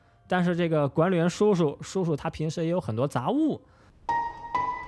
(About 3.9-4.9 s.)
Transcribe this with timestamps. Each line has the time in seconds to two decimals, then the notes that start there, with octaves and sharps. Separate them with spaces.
4.09 A#5
4.55 B5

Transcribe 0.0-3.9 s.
但是这个管理员叔叔叔叔他平时也有很多杂物，